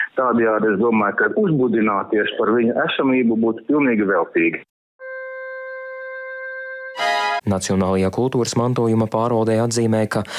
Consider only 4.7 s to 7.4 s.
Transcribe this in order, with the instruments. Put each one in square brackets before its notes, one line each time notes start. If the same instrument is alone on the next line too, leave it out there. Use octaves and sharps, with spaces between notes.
[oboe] C5
[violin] G#4 D#5 [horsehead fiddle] F5 G#5 [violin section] B5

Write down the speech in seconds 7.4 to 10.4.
Nacionālajā kultūras mantojuma pārvaldē atzīmē, ka